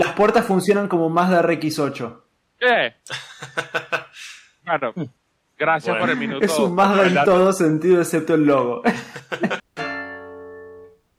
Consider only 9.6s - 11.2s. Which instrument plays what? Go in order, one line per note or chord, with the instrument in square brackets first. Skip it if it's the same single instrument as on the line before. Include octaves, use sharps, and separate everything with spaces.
[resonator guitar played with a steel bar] F#2 C#4 A4 D5 F5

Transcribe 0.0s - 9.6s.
las puertas funcionan como Mazda RX8. ¿Qué? bueno, gracias Bueno. por el minuto. Es un Mazda en todo sentido excepto el logo.